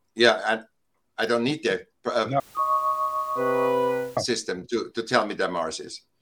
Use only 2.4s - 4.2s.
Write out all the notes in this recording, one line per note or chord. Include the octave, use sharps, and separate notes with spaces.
D#5 C#6 D#6
C3 B4